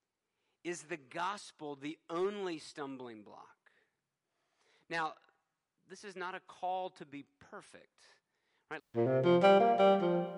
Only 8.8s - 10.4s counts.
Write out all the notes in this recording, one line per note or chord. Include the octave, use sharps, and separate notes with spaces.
A#2
C3
F3
G3
A#3
G3
F3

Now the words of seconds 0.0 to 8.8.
Is the gospel the only stumbling block? Now, this is not a call to be perfect. Right?